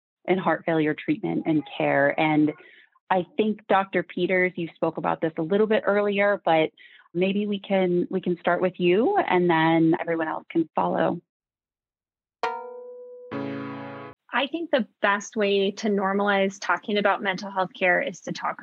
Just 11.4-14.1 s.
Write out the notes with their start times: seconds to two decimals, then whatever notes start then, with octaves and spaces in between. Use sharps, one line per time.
12.43 A#3 B3 A#4 B4
13.31 A2 C#3 C#4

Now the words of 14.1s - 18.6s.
I think the best way to normalize talking about mental health care is to talk